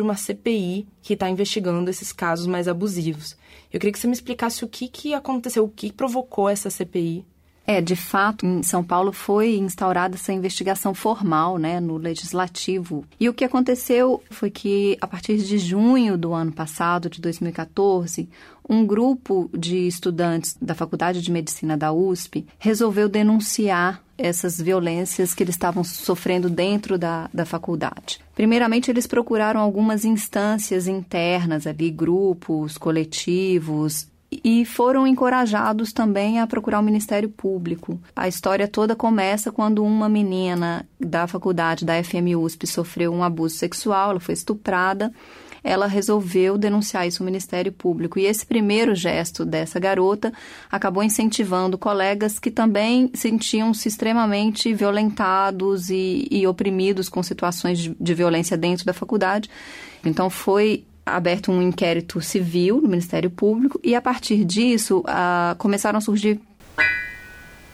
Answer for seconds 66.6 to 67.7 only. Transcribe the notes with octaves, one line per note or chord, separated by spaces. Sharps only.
F#6 G#6 A#6 B6 D7 D#7